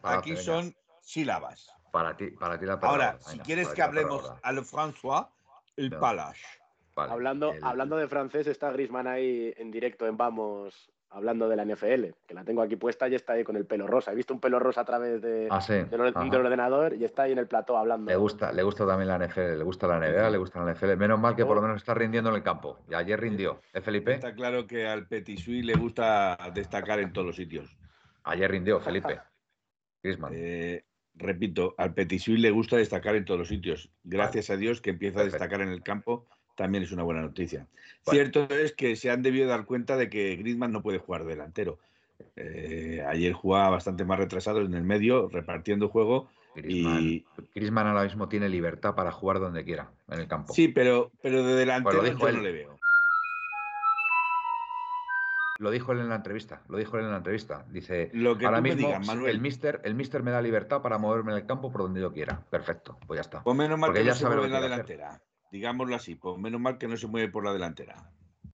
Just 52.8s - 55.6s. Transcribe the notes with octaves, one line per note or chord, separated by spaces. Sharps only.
F6
E6
D#7
G#5
E6
E7
B5
B5
A#5
B5
G6
D#6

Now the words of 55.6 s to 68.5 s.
Lo dijo él en la entrevista, lo dijo él en la entrevista. Dice, lo que ahora mismo Manuel. el mister, el mister me da libertad para moverme en el campo por donde yo quiera. Perfecto, pues ya está. Pues menos mal que no se mueve en la delantera. Digámoslo así, pues menos mal que no se mueve por la delantera.